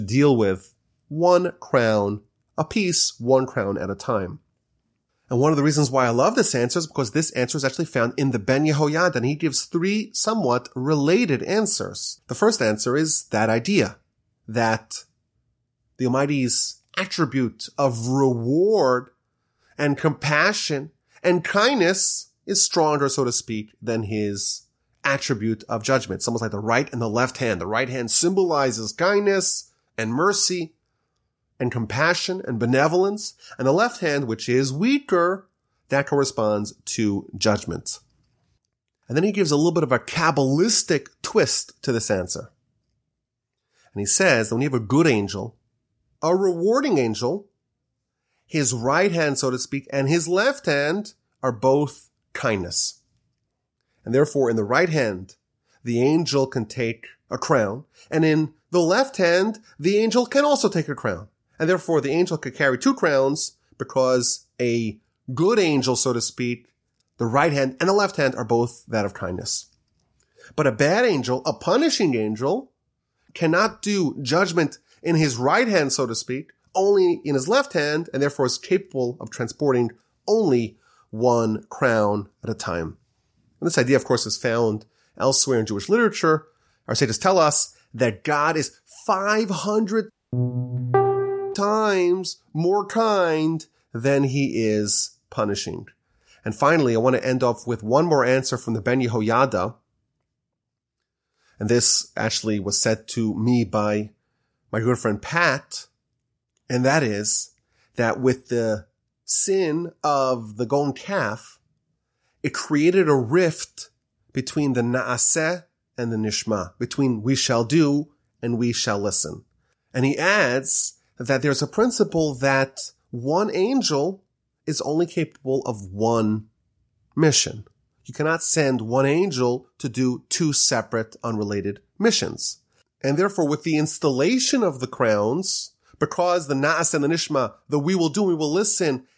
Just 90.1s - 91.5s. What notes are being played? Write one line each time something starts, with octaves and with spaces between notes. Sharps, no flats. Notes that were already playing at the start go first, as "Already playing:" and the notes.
B2
G4